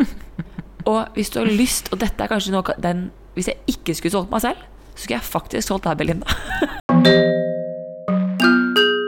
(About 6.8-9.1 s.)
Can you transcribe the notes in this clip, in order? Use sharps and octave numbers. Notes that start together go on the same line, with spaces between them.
E3 F3 B3
G4 C5 D#5
F#3
B3 F4 F6 G6 F7
G#4 G6 F7